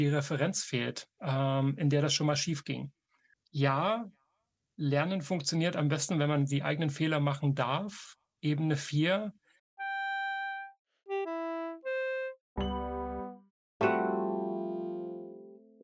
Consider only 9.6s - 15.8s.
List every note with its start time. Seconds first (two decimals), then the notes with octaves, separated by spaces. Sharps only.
9.80 G5
11.09 G4
11.26 E4
11.85 C5
12.57 C#2 G3 B3 F#7
13.81 F3 G3 A3 C4 F#4 F#5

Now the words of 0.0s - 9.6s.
die Referenz fehlt, ähm, in der das schon mal schief ging. Ja, Lernen funktioniert am besten, wenn man die eigenen Fehler machen darf. Ebene vier,